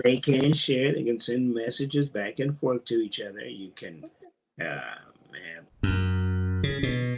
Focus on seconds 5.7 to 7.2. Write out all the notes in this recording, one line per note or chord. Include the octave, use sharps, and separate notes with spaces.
F#2
C#3
B2